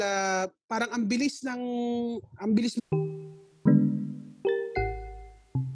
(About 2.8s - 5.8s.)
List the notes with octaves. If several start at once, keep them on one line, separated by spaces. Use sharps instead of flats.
D#3 G4
D3 D#3 G3 G#3 B3 D4
G4 A#4 A6
G#1 G4 F#5 C7
C3